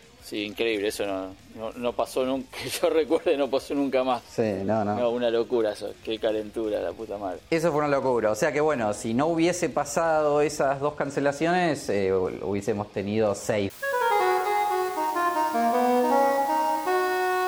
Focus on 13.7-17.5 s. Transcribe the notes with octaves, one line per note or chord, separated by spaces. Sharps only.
C#5
B4
A#4
G#4
F#4
G#4
F#4
D#4
F4
D#4
A#3
B3
D#4
C#4
D#4
F#4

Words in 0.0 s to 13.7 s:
Sí, increíble, eso no, no, no pasó nunca, que yo recuerde, no pasó nunca más. Sí, no, no. No, una locura eso, qué calentura, la puta madre. Eso fue una locura. O sea que bueno, si no hubiese pasado esas dos cancelaciones, eh, hubiésemos tenido seis